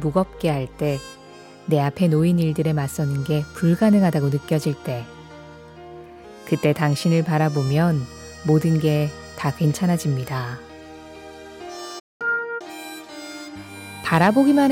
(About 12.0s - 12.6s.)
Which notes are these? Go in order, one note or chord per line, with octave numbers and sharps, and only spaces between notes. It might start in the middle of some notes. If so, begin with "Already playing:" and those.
A#4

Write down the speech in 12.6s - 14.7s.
바라보기만